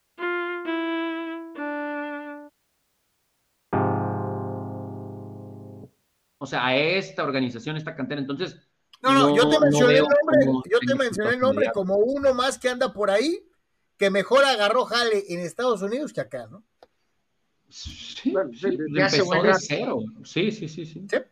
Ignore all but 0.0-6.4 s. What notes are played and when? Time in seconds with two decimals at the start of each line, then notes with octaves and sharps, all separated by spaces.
0.18 F4
0.65 E4
1.56 D4
3.73 G#2 C3 F3